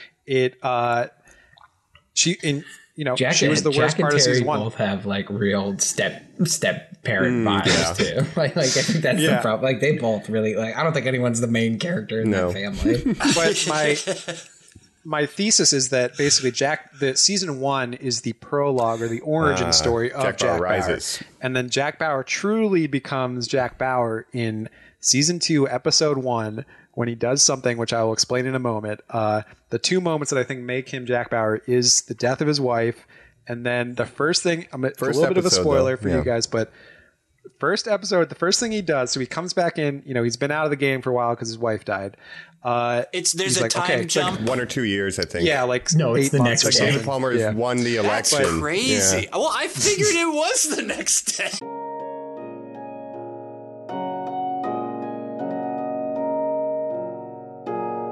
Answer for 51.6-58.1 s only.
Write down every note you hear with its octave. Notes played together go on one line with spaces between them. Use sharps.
C#3 G#3 A#4
C#5
A#2 G#3 D#5
G#5
A#2 G#3
C#3 F#3 F#5
F#5
A#2 G#3 D#5
G#5
C#3 F#3 F#5
D#5
F#5
D#5
C#3 G#3 A#4
A#2 F#3
A#2 F#3 G#4